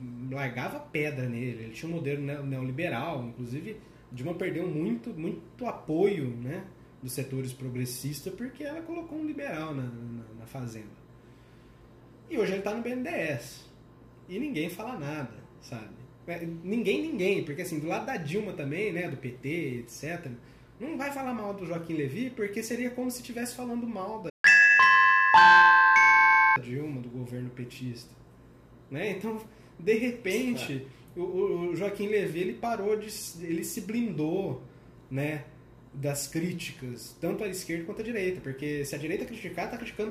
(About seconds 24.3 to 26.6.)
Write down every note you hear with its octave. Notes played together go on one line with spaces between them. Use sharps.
G#6 A6 B6 E7
C6 B6
A5 C6 G6
C#7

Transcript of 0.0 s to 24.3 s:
largava pedra nele. Ele tinha um modelo neo- neoliberal. Inclusive, Dilma perdeu muito, muito apoio né, dos setores progressistas porque ela colocou um liberal na, na, na Fazenda. E hoje ele está no BNDES. E ninguém fala nada, sabe? É, Ninguém, ninguém, porque assim, do lado da Dilma também, né, do PT, etc., não vai falar mal do Joaquim Levy, porque seria como se estivesse falando mal da